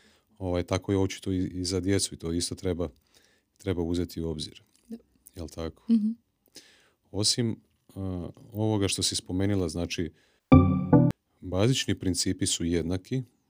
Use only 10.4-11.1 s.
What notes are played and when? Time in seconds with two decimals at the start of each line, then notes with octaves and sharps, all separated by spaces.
10.52 F#2 D3 F#3 C4 D6
10.93 C3 E3 B3 D4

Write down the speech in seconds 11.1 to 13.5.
bazični principi su jednaki